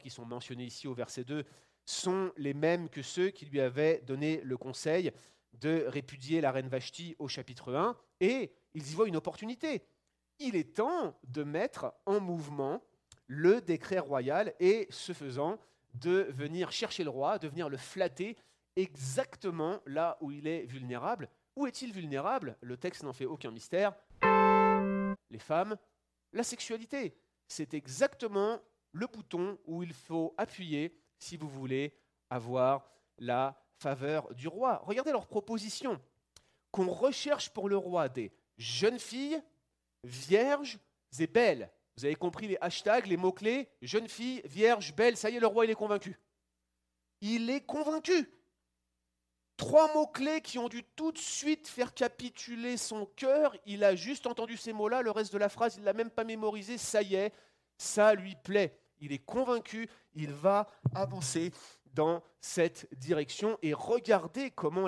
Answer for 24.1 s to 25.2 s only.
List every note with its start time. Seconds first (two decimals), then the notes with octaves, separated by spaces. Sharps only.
24.23 G3 A4 C5